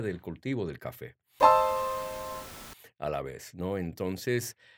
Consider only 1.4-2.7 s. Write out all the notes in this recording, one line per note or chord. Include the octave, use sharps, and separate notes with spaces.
C5 D#5 A5 C6 E6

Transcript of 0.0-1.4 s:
del cultivo del café